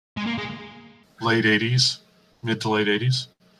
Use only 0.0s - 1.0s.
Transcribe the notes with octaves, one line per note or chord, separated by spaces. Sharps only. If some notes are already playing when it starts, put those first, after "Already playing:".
G#3
A#3
G#3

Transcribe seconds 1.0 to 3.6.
late 80s, mid to late 80s.